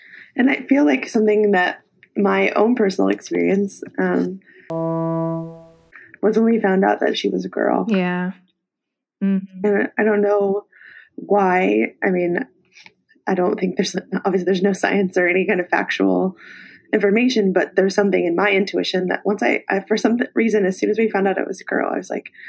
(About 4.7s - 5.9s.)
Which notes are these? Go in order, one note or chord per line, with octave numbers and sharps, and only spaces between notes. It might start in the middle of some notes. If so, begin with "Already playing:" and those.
Already playing: E3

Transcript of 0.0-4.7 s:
And I feel like something that my own personal experience um,